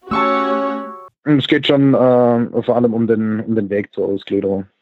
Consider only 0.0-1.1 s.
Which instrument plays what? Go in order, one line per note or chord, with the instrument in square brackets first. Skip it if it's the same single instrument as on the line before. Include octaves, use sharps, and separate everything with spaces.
[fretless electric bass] A3 [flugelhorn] C#4 [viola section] F#4 G4 C#5 [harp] A5 C#6 E6